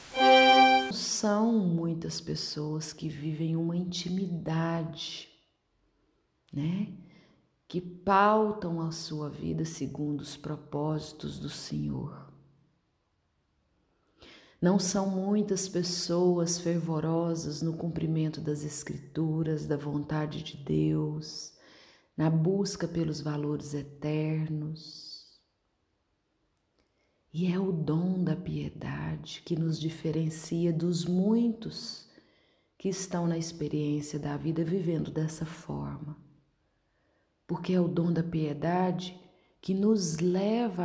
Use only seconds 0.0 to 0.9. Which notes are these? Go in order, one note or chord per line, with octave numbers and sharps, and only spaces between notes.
C4 G4 G5